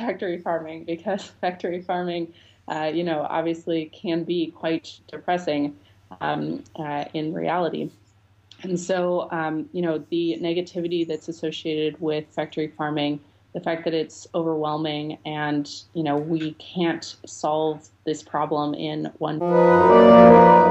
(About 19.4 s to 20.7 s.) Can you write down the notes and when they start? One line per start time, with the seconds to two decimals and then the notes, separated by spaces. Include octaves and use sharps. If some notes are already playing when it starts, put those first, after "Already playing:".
Already playing: F3
19.50 D#4 B4
19.69 F#2
19.79 B4
19.88 A#3 D5
20.07 F3
20.26 D#4 B4
20.45 F#2